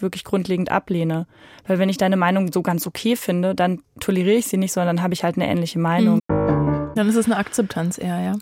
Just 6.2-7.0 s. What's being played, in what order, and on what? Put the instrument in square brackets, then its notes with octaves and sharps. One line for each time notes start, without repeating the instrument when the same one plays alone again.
[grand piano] G#1
D2
D4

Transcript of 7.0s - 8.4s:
Dann ist es eine Akzeptanz eher, ja.